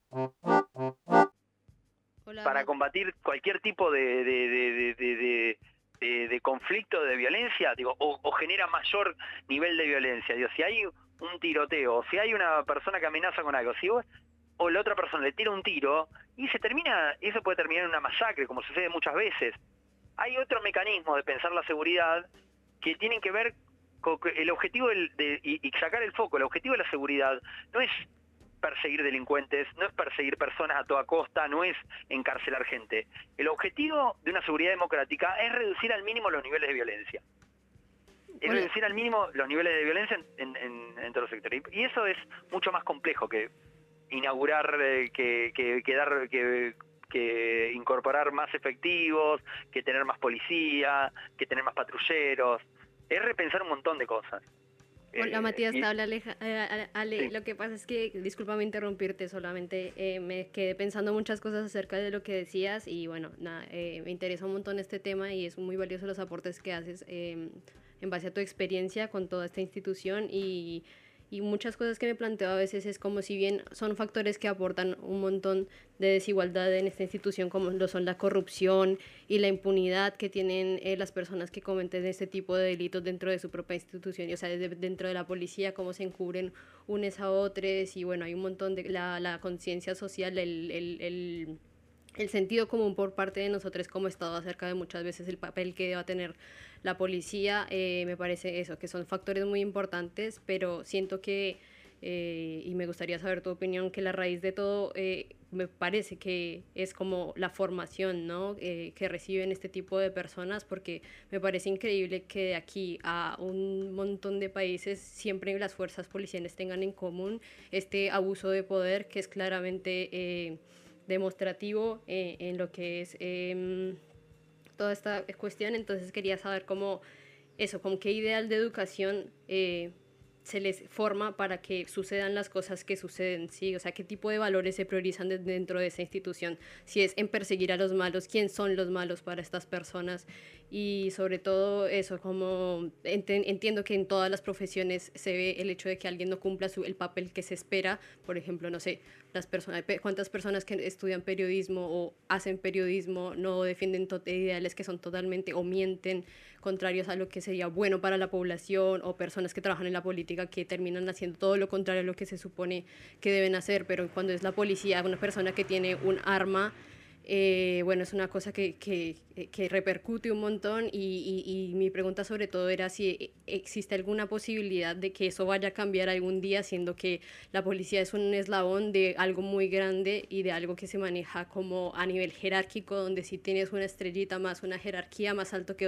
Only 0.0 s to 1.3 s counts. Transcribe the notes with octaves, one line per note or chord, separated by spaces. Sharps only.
C3
F3 A#3 D4 G4
C3
F3 A#3 D4 G4